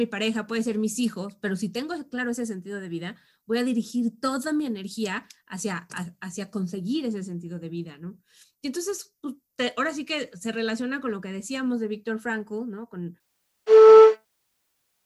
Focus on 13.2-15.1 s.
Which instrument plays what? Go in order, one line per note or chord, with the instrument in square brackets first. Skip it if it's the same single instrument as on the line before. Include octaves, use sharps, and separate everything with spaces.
[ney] A4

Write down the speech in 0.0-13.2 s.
pareja, puede ser mis hijos, pero si tengo claro ese sentido de vida, voy a dirigir toda mi energía hacia, hacia conseguir ese sentido de vida, ¿no? Y entonces, pues, ahora sí que se relaciona con lo que decíamos de Víctor Frankl, ¿no?